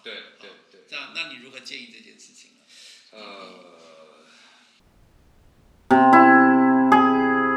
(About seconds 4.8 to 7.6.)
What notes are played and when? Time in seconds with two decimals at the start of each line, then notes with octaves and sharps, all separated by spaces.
5.91 C3
6.13 E4
6.92 G#4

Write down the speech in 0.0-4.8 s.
对对对。这样，那你如何建议这件事情呢？呃，